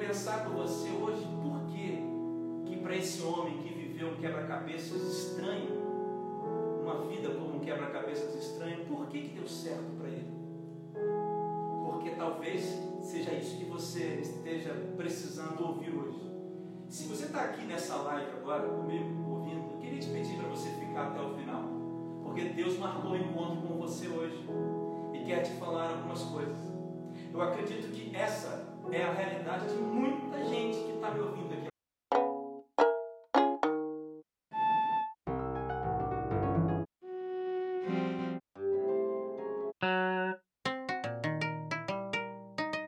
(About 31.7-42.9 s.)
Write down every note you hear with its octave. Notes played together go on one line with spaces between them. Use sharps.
C#3 B3
A#4 E5 G#5
C#4 F4 G#4
D#3
A5
C2
E6
G#5
F#5
A1
D4
F#4
G1
C#4
E3
G#4
F#4
F3 G3 C4
G2
A2 C3 B5
G3 C5 A5 C6
G#3
C#3 F#3 A#4 G#5
A3 G#4 E5
F#3
C4
F#4
A#2
D#3
A#4
E4
G3
A#4
D#4
D#5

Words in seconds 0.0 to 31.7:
pensar com você hoje por que que para esse homem que viveu um quebra-cabeças estranho, uma vida como um quebra-cabeças estranho, por que que deu certo para ele? Talvez seja isso que você esteja precisando ouvir hoje. Se você está aqui nessa live agora comigo, ouvindo, eu queria te pedir para você ficar até o final, porque Deus marcou o encontro com você hoje e quer te falar algumas coisas. Eu acredito que essa é a realidade de muita gente que está me ouvindo aqui